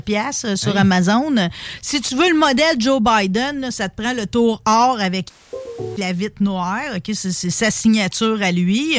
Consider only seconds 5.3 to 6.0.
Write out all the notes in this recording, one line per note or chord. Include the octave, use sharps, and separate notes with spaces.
C5
A#4
A2 F#4 A4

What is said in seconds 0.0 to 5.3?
piastres, euh, sur Amazon. Si tu veux le modèle Joe Biden, là, ça te prend le tour or avec